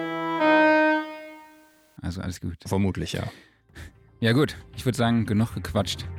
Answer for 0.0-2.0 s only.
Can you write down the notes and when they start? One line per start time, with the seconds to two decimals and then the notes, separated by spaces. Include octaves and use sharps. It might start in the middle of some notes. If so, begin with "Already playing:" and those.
Already playing: E3 E4
0.39 B2 F#3 B3 D#4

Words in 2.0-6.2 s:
Also alles gut. Vermutlich, ja. Ja gut, ich würde sagen, genug gequatscht.